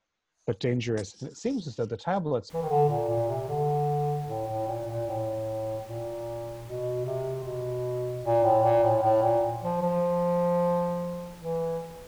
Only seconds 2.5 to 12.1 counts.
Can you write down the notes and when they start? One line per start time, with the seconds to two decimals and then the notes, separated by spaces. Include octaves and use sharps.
2.54 E3
2.62 D#3
2.69 D3
2.88 A#2
3.09 A#2
3.28 C3
3.48 D3
4.27 A2
4.48 A2
4.67 A#2
4.87 A#2
5.07 A2
5.86 A#2
6.65 B2
7.05 C3
7.44 B2
8.23 A#2
8.44 A2
8.63 A#2
8.83 A2
9.03 A2
9.22 A#2
9.62 F3
9.82 F3
11.41 E3